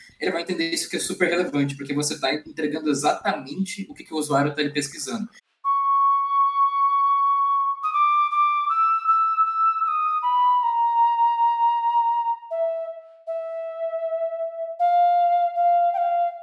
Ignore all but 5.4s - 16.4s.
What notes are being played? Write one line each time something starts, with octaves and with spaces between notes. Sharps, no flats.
C#6
D#6
D6
D6
E6
E6
E6
E6
D#6
B5
B5
A#5
E5
E5
F5
F5
G5
F5